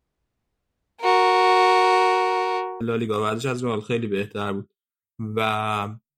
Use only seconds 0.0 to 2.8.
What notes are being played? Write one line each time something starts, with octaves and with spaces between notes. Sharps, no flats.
F#4 A#4